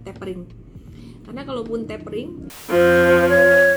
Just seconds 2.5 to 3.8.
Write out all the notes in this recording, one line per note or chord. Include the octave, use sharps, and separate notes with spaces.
F2 F3 C5
C#5